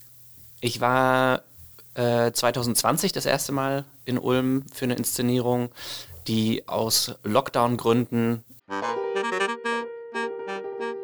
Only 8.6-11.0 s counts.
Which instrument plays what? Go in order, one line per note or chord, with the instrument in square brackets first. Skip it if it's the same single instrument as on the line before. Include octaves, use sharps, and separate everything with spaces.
[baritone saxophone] G2
[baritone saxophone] A#2 [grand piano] B4
[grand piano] A#4
G4
A#4
[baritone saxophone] G3
A#3
F#3
G3
A#3
A#3
[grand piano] B4
A#4
[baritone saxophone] A#3 [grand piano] G4
[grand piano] A#4
G4
A#4
[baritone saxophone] G3 [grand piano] G4
[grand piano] A#4
G4
A#4
[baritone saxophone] A#3 [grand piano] G4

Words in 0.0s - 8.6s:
Ich war äh, 2020 das erste Mal in Ulm für eine Inszenierung, die aus Lockdown-Gründen